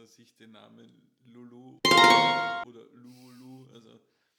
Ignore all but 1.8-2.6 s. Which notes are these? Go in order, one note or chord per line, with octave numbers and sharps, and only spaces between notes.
C6
F5
A#5
F5
C#6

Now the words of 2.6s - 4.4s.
oder Lulu also